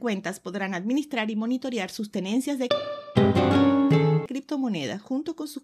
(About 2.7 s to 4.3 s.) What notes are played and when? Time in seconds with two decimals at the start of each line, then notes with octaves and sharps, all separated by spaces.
2.71 D5
3.17 G2 C3 G#3 G4 B4 D#5
3.35 G2 F3 C4 D4 F#4
3.51 C#4 D4 G#4 A#4 C#5
3.90 D#3 G#4 A4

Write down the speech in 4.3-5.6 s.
criptomonedas junto con sus